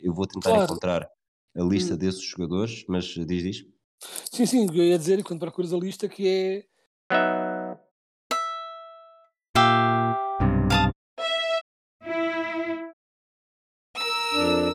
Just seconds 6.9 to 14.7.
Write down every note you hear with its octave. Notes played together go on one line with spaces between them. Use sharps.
F#3 B3 D#4 E5
E5
A#2 G4 E5 F5
B1 G2 C3
F5 A5 D#6
E5
E4
A#4 E6
F2 D4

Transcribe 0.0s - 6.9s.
Eu vou tentar claro. encontrar a lista hum. desses jogadores, mas diz, diz. Sim, sim, eu ia dizer, quando procuras a lista, que é,